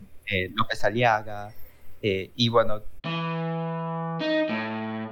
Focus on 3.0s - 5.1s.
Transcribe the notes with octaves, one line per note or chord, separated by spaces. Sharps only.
E3
D#4
A2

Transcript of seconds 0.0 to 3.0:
eh, López Aliaga, eh, y bueno,